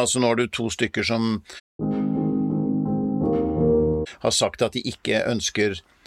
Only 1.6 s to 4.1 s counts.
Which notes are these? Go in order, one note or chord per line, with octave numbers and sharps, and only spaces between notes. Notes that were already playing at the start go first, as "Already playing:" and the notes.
D#3 G#3 C4
D#3 G#3 C4
D#3 G#3 C4
D#3 G#3 C4
D#2 D#3 A#3
D#2 D#3 A#3